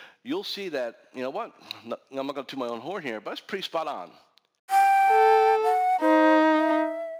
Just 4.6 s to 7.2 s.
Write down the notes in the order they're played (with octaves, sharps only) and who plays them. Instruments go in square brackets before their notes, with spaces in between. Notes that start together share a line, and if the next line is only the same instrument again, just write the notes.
[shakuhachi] G5
[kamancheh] A4
[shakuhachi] F#5
[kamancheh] D#4 [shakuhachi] C5
[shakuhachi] E5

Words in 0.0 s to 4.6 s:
you'll see that you know what I'm not going to toot my own horn here, but it's pretty spot on.